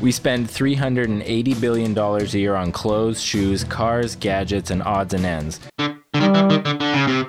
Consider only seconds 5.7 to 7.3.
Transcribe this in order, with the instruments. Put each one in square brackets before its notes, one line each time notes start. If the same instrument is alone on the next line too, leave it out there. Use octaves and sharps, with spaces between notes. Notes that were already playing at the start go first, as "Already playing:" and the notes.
[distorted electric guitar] D3
D3
[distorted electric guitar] D#3 [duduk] G3
[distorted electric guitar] E3
D#3
D3
D3
C#3
C3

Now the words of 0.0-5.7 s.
We spend $380 billion a year on clothes, shoes, cars, gadgets, and odds and ends.